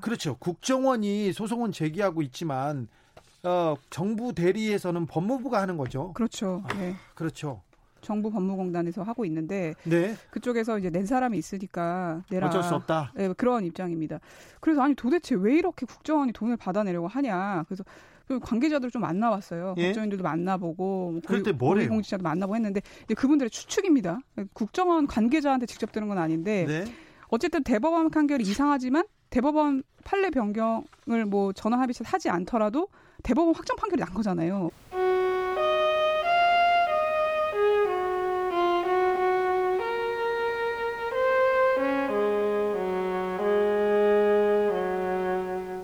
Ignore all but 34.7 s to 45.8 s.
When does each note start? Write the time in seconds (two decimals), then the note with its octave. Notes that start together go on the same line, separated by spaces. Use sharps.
34.95 F#4
35.60 D#5
36.25 F5
36.90 D#5
37.56 G#4
37.88 F#4
38.54 F4
38.86 F#4
39.19 F#4
39.84 A#4
41.14 C5
41.80 C#4
42.12 G#3
42.78 F#3
43.43 G#3
44.74 F#3